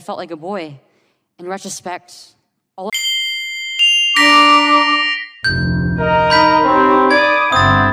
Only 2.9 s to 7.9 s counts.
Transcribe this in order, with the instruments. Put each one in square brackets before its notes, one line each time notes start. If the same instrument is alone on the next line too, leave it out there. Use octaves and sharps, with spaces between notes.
[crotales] C7 G7
F7
[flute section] D4 A#5 D6 [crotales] A#6 B6 D7
[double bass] F1 D2 [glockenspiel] G6
[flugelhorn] A#4 [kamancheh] D#5 A#5
[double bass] D#4 [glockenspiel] B5 G6 B6
[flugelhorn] C4 [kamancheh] G4 C#5
[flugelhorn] D5 [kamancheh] D6 D#6 [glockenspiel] G#6
[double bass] G1 D3 [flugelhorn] C4 [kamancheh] E5 F#5 [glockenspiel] D#6 A6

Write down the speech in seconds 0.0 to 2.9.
felt like a boy, in retrospect, all